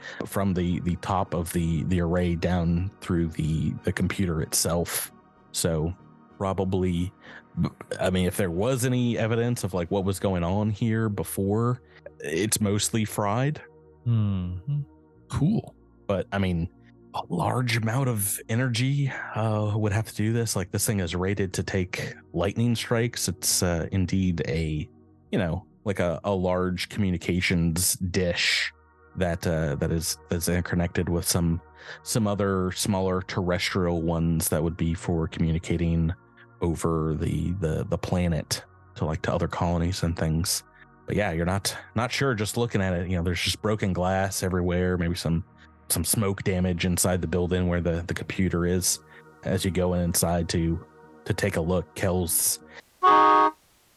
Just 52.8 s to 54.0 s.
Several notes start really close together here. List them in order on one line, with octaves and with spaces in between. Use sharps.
F#4 G#4 D#4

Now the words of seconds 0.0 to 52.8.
from the the top of the the array down through the the computer itself. So probably I mean if there was any evidence of like what was going on here before, it's mostly fried Hmm. Cool. but I mean, a large amount of energy uh, would have to do this. Like this thing is rated to take lightning strikes. It's uh, indeed a, you know, like a, a large communications dish that uh, that is that's connected with some some other smaller terrestrial ones that would be for communicating over the the the planet to like to other colonies and things. But yeah, you're not not sure just looking at it. You know, there's just broken glass everywhere. Maybe some some smoke damage inside the building where the, the computer is. As you go inside to to take a look, Kel's